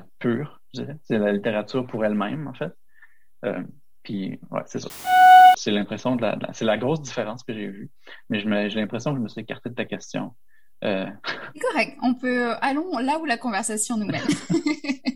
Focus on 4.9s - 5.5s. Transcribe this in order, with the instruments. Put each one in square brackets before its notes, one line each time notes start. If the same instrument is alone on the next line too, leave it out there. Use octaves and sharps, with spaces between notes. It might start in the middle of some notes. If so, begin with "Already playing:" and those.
[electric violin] F#5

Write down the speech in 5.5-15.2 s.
C'est l'impression de la, c'est la grosse différence que j'ai vue. Mais j'ai l'impression que je me suis écarté de ta question. Euh... Correct. On peut, allons là où la conversation nous mène.